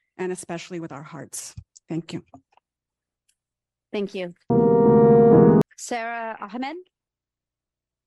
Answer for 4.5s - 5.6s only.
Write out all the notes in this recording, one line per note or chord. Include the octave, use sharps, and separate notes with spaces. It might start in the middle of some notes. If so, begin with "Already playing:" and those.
Already playing: D2 C3 E3 G#3 A#3 B3
D2
C3 E3 G#3 B3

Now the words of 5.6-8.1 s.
Sarah Ahmed?